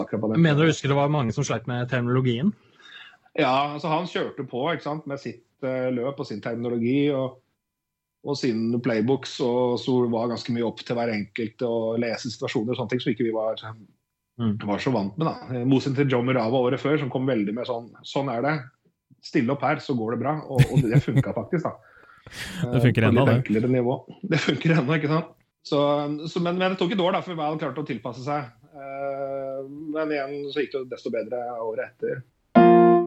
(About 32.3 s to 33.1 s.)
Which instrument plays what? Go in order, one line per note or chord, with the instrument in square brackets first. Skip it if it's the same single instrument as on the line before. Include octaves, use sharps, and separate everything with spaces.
[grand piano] F3 A#3 F4